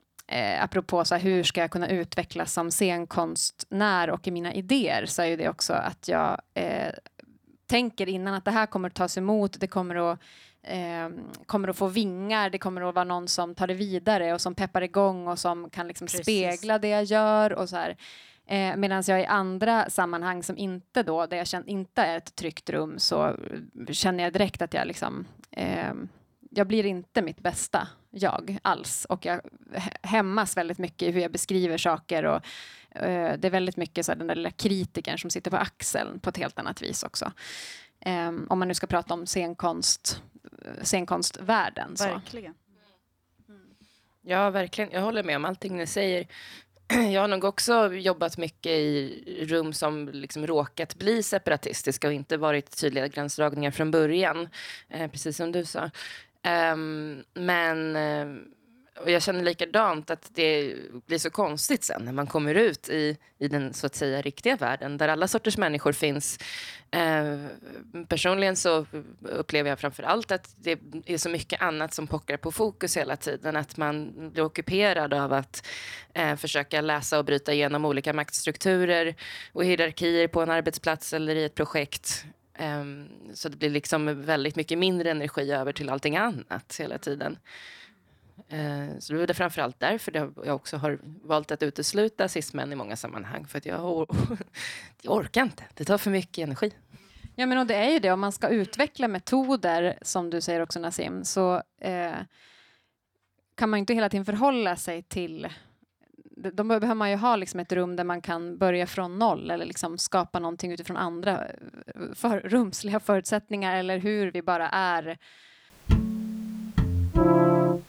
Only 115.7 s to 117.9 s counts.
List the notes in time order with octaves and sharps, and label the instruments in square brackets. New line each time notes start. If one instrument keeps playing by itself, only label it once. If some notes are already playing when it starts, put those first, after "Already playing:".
[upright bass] F#3 A3
F2
[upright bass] C#3 [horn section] F3 D4 E4